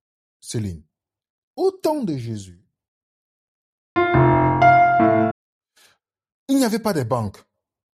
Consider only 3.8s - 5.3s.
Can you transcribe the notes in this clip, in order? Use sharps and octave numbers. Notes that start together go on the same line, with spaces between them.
F4
F1
F5
A2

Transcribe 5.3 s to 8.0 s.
il n'y avait pas de banques.